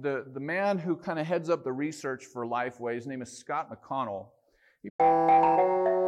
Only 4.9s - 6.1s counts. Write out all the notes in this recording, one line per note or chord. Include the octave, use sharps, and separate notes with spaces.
E3 G5
G5
A#5
F#3 F#5
E5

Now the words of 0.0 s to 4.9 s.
the, the man who kind of heads up the research for Lifeway, his name is Scott McConnell, he